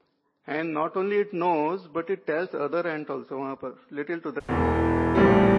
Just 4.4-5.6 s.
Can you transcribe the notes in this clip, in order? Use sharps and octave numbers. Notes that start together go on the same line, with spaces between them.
E1 E2 E3
A#1 A2 E3 G3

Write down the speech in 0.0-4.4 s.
And not only it knows, but it tells other ant also, वहां little to the